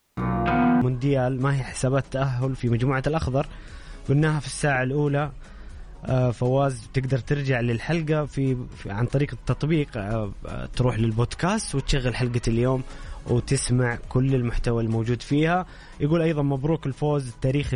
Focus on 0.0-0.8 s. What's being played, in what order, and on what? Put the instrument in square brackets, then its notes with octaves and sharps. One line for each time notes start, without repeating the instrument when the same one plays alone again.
[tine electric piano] B1 [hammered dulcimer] F#2 A#2
[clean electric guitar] D#3 F3 [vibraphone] B3 [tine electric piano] F#5 B5